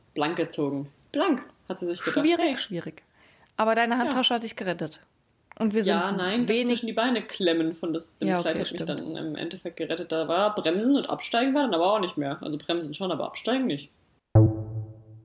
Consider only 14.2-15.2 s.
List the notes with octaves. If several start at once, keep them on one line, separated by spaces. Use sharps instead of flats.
A2